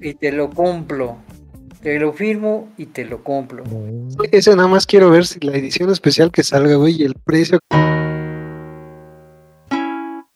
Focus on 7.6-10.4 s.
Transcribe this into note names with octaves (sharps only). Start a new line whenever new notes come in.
D#2 F#4 A#4 D#5 B5
C#4 E4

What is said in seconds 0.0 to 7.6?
y te lo cumplo. Te lo firmo y te lo cumplo. Ese nada más quiero ver si la edición especial que salga, güey, y el precio